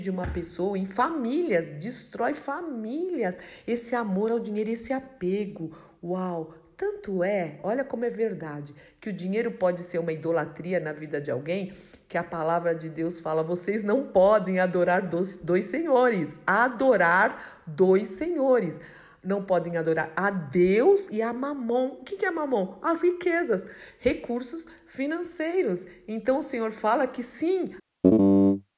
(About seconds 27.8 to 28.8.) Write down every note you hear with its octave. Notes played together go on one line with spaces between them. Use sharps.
F#2
A2
G2